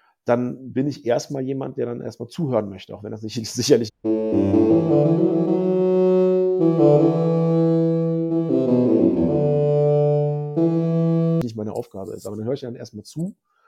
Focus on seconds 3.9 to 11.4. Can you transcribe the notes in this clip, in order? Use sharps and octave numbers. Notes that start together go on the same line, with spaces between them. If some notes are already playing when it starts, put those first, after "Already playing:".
A2
G2
A2
E3
D3
E3
F#3
E3
F#3
E3
D3
E3
E3
C3
B2
A2
F#2
E2
D3
E3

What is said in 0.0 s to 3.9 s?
dann bin ich erstmal jemand, der dann erstmal zuhören möchte, auch wenn das nicht, sicherlich